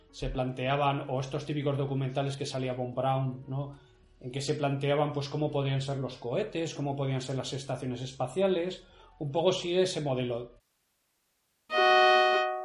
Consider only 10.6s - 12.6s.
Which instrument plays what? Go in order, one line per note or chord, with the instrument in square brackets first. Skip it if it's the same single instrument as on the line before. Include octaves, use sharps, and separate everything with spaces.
[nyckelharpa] F#4 D#5